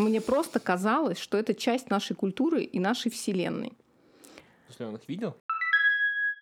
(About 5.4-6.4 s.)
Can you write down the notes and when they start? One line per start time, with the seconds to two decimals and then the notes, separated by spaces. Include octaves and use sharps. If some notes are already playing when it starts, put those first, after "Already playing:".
5.50 E6
5.61 B6
5.73 G#6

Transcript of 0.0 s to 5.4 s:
Мне просто казалось, что это часть нашей культуры и нашей вселенной. Если он их видел?